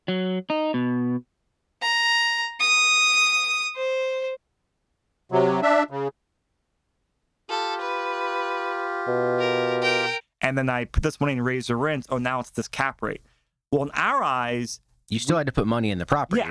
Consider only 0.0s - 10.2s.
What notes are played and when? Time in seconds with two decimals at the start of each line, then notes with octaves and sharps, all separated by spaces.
0.08 F#3
0.50 D#4
0.74 B2
1.82 A#5
2.61 D#6
3.76 C5
5.32 C3 F#3
5.62 D4 E5
5.91 C#3
7.49 F4 G4 A4
7.81 B4
9.07 B2
9.39 A#4
9.82 A#4 G5